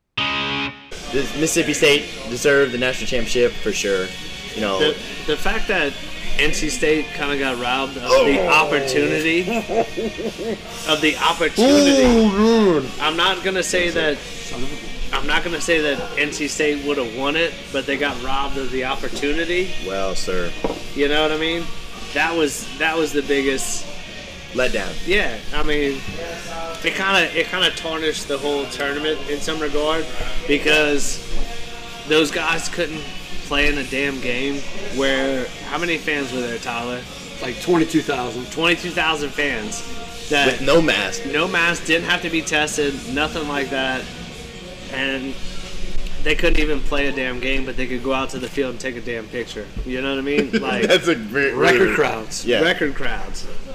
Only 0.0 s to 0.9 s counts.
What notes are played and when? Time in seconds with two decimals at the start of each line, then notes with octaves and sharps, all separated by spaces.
0.18 C#3 G#3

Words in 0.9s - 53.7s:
the Mississippi State deserved the national championship for sure. You know. the, the fact that NC State kind of got robbed of Oh. the opportunity of the opportunity. Oh, I'm not gonna say that. I'm not gonna say that NC State would have won it, but they got robbed of the opportunity. well, sir, You know what I mean? That was that was the biggest. Let down. Yeah, I mean, it kind of it kind of tarnished the whole tournament in some regard because those guys couldn't play in a damn game. Where how many fans were there, Tyler? Like twenty-two thousand. Twenty-two thousand fans. That With no mask. no mask, didn't have to be tested, nothing like that, and they couldn't even play a damn game, but they could go out to the field and take a damn picture. You know what I mean? Like That's a great Record crowds. Yeah. record crowds.